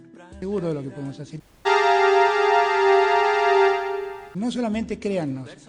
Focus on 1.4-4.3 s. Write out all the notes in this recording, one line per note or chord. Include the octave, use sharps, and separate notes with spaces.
G4 G#4 F5 A5 A#5